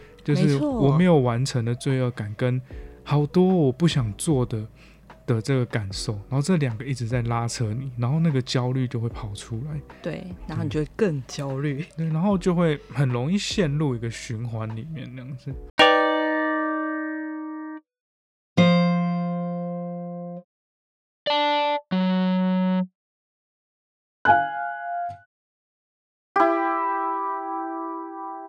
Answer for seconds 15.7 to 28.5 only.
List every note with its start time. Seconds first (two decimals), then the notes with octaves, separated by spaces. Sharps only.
15.79 D#4 B4 D5 G5 F7
18.57 F3 C5
21.27 D5 A5
21.92 F#3
24.25 F5 G#5 F#6
26.36 E4 G4